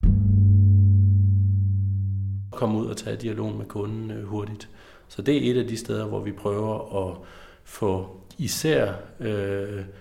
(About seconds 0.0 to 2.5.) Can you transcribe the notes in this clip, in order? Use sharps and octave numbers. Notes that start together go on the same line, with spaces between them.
G2 A3